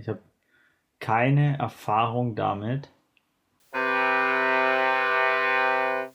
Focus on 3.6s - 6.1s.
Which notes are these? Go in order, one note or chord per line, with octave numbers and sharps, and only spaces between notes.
C3 B4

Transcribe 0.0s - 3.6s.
Ich habe keine Erfahrung damit.